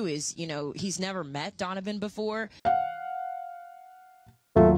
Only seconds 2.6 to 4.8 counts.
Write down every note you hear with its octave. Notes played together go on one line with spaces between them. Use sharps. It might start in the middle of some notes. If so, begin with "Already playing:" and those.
F5 F#5
D#2 F#3 A3 F4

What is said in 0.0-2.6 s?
Is you know he's never met Donovan before.